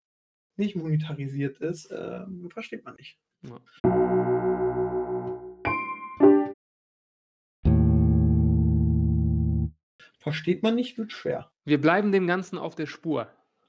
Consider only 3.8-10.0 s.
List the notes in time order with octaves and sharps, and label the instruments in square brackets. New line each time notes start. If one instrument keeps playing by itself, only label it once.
[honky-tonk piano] B1
C6 D7
D4 G4
[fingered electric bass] D#2 A2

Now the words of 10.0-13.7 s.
Versteht man nicht, wird schwer. Wir bleiben dem Ganzen auf der Spur.